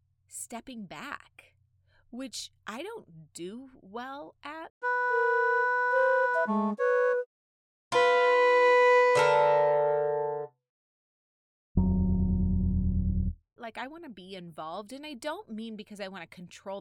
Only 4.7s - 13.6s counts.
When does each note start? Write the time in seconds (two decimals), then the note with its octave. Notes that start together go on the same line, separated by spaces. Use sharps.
4.83 B4
5.10 A#4
5.92 C5
6.35 E5
6.47 G#3 A3
6.79 B4 C#5
7.92 F4 B4
9.15 D3 A4 A#4
11.77 D#1 F2 F#3